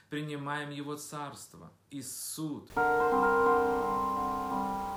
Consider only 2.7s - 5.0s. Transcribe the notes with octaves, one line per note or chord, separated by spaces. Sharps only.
D3 A#4
C5
G3 C4
A#4
D3 C5
G3 C4
D3
G3 C4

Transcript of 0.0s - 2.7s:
принимаем Его Царство и суд,